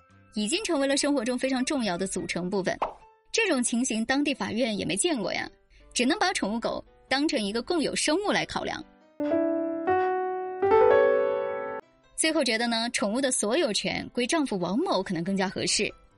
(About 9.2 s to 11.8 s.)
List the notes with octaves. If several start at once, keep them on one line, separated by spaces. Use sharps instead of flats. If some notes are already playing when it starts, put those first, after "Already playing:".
Already playing: D4
E4
F#4
G4
A4
B4
C#5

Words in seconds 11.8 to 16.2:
最后觉得呢，宠物的所有权归丈夫王某可能更加合适，